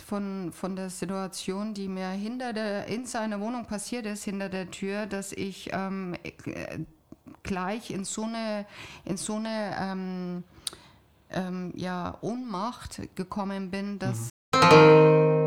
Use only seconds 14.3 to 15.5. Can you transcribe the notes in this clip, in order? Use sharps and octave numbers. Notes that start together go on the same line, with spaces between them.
C4
F3
D#3